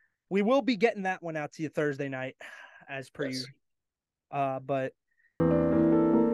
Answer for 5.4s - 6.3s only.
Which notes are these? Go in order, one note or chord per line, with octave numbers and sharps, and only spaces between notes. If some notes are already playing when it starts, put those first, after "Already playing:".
Already playing: E2 A#3 C4
D4
E3 A#3
A4
A#3